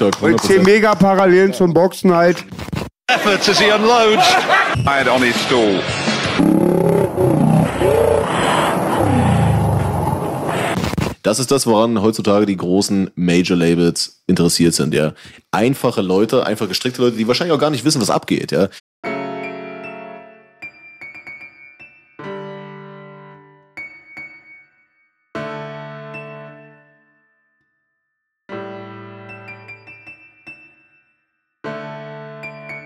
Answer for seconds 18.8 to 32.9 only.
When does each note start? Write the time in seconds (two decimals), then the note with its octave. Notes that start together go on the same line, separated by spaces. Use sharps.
19.04 C#3 F#3 A3 C#7
19.43 D7
19.84 E7
20.62 D7
21.01 C#7
21.15 D7
21.27 C#7
21.41 D7
21.80 E7
22.19 D3 G3
23.77 C#7
24.17 C#7
25.35 D3 A3
26.14 E7
28.49 A2 G3
29.29 E7
29.48 D7
29.68 D7
29.87 E7
30.07 E7
30.47 E7
31.64 D3 A3
32.43 D7
32.69 C#7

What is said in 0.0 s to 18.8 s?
Real Talk, Und ich sehe 100%. mega Parallelen zum Boxen halt. efforts as he unloads. Head on his stall. Das ist das, woran heutzutage die großen Major-Labels interessiert sind, ja. Einfache Leute, einfach gestrickte Leute, die wahrscheinlich auch gar nicht wissen, was abgeht, ja.